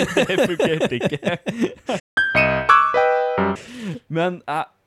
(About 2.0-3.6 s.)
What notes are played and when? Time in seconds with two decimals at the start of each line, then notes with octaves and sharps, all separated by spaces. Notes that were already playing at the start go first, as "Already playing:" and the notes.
2.17 G6 G#6
2.34 C2 D#5 C#7 D#7 E7
2.69 C#6 D6 E6 F#6 G#6
2.94 B4 D#5 G5
3.37 F#2 G3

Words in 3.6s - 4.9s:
Men jeg,